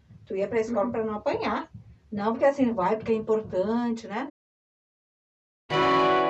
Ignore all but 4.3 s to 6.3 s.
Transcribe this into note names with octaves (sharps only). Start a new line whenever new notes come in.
E3 C#4 E4 F#4 B4 D5 G#5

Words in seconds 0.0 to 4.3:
Tu ia pra escola Uhum. pra não apanhar. Não porque assim, vai porque é importante, né?